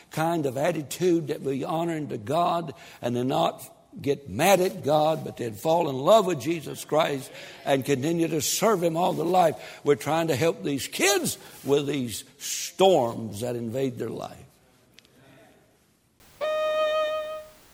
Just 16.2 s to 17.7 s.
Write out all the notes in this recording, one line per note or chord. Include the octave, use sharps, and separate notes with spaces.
D#5